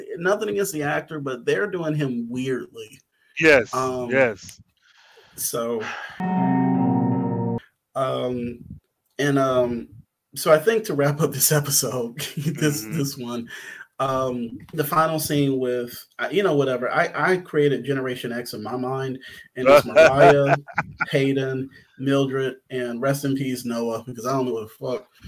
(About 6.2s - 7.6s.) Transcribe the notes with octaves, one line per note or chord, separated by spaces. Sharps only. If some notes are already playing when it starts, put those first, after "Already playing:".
Already playing: F#3 G#3 F#4
C3
A#2
A#2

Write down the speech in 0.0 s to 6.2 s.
Nothing against the actor, but they're doing him weirdly. Yes. Um, yes. So,